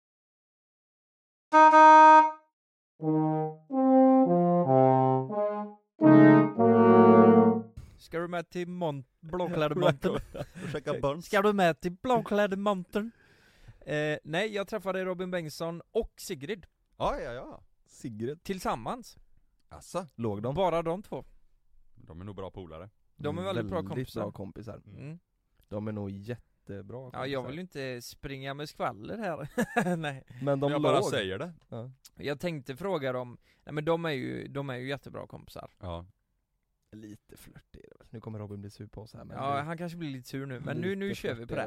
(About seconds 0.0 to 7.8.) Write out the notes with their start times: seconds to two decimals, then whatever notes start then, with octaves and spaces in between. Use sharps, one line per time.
1.53 D#4
1.72 D#4
3.02 D#3
3.72 C4
4.25 F3
4.64 C3
5.30 G#3
6.02 C#3 F3 G#3 A3 D#4
6.58 A2 F#3 A#3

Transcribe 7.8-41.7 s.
Ska du med till Mont Blåklädemontern? Käka buns. Ska du med till Blåklädemontern? Eh, nej, jag träffade Robin Bengtsson och Sigrid Ja, ja, ja. Sigrid tillsammans. Asså? Låg de? Bara de två. De är nog bra polare. De är Mm, väldigt bra kompisar. bra kompisar Mm. De är nog jättebra kompisar Ja, jag vill ju inte springa med skvaller här. nej. Men de jag låg bara säger det. Ja. Jag tänkte fråga dem, nej men de är ju, de är ju jättebra kompisar. Ja. Lite flört är det väl, nu kommer Robin bli sur på oss här men ja, det- han kanske blir lite sur nu, men nu, nu kör vi på är det.